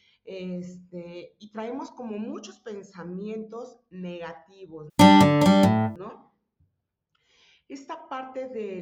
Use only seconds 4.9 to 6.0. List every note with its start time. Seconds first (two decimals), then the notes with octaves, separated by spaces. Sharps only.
4.99 G3 D4
5.21 D3
5.41 G3 D4
5.63 A2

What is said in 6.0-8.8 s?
¿no? Esta parte de